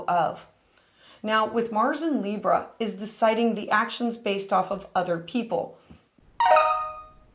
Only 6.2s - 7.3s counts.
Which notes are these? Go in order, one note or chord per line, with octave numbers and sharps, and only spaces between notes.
A#5
F#5
D#5
D#6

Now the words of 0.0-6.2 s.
of. Now, with Mars in Libra, is deciding the actions based off of other people.